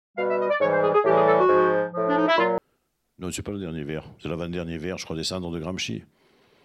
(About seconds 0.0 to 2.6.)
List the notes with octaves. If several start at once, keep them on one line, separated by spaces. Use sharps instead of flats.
B2 G3 F5
E5
D#5
D5
G#2 E3 G3 C#5
C5
G#4
G#4
A2 E3 G3 G4
G#4
A4
F#4
G#2 F3
A2 F3
D4
D#4
E4
A#2 F#3 F4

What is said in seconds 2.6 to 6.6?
non, c'est pas le dernier vers. C'est l'avant-dernier vers, je crois, descendre de Gramsci.